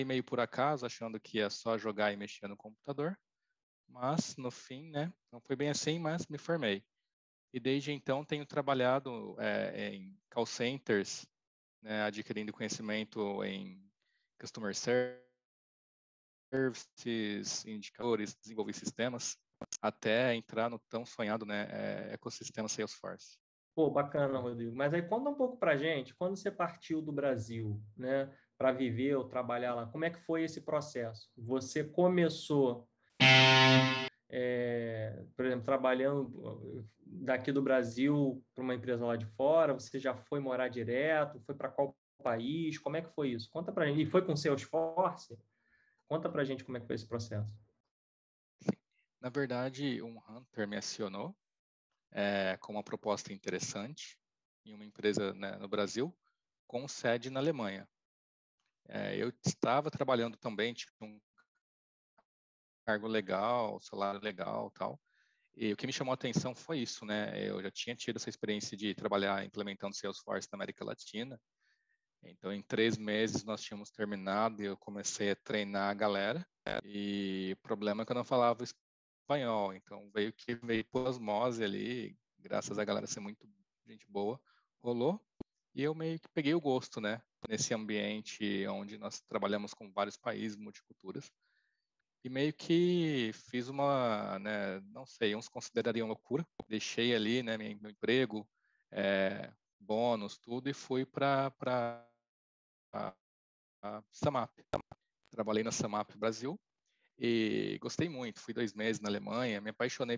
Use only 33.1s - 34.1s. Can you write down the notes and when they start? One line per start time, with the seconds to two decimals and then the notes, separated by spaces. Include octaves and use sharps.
33.21 C3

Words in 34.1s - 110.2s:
é, por exemplo, trabalhando daqui do Brasil para uma empresa lá de fora? Você já foi morar direto? Foi para qual país? Como é que foi isso? Conta para gente. E foi com Salesforce? Conta para gente como é que foi esse processo. Na verdade, um hunter me acionou é, com uma proposta interessante em uma empresa né, no Brasil com sede na Alemanha. É, eu estava trabalhando também, tinha um cargo legal, salário legal tal. E o que me chamou a atenção foi isso, né? Eu já tinha tido essa experiência de trabalhar implementando Salesforce na América Latina. Então, em três meses nós tínhamos terminado e eu comecei a treinar a galera. E o problema é que eu não falava espanhol, então veio que veio por osmose ali, graças a galera ser muito gente boa, rolou. E eu meio que peguei o gosto, né? Nesse ambiente onde nós trabalhamos com vários países, multiculturas e meio que fiz uma, né, não sei, uns considerariam loucura. Deixei ali, né, meu, emprego, é, bônus, tudo, e fui para a Samap. Trabalhei na Samap Brasil e gostei muito. Fui dois meses na Alemanha, me apaixonei